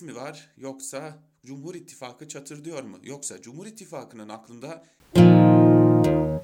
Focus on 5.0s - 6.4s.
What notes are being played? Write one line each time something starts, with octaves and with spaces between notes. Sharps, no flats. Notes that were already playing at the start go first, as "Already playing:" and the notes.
A#2 D#3 F3 D#4 F4
D#2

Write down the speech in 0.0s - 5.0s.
mi var yoksa Cumhur İttifakı çatır diyor mu? Yoksa Cumhur İttifakı'nın aklında